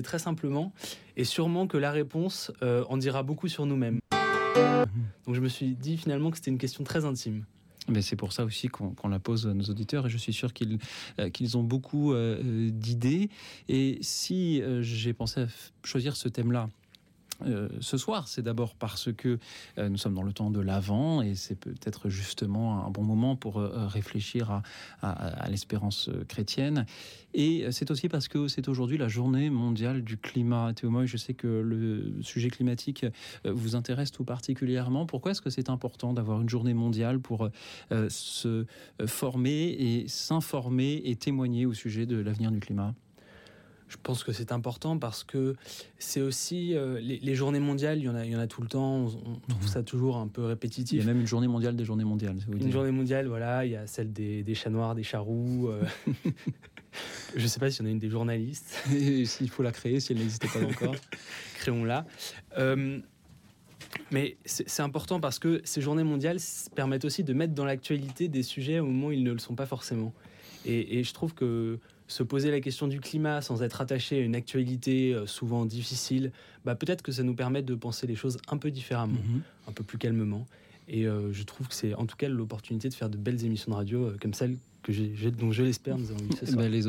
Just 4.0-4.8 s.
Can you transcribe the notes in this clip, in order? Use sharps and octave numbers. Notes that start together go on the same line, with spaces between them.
A3 G4
A3
D3 B3